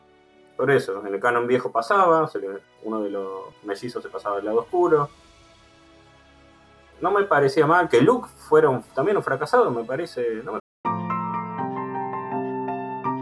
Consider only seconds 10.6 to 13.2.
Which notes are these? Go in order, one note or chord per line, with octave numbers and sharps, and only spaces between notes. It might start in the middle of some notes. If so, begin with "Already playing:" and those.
A2 F3 A#5 D6
C6 E6
A#5 D6
C3 G3 G5 A#5
A5 C6
G5 A#5
A5 C6
C3 G3 F5 A5
F5 A5
C3 A#5 D6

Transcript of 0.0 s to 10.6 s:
Por eso, en el canon viejo pasaba, se le- uno de los mellizos se pasaba al lado oscuro. No me parecía mal que Luke fuera un- también un fracasado, me parece, no me